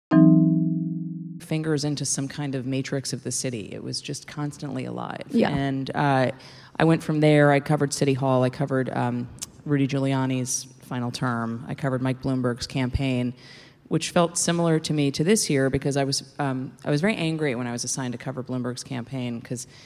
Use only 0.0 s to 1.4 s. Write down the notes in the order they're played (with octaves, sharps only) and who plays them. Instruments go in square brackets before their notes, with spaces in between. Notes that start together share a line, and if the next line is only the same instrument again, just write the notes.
[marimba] E3 F#3 C4 D#4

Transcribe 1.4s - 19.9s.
fingers into some kind of matrix of the city it was just constantly alive Yeah. and uh, i went from there i covered city hall i covered um, rudy giuliani's final term i covered mike bloomberg's campaign which felt similar to me to this year because i was um, i was very angry when i was assigned to cover bloomberg's campaign because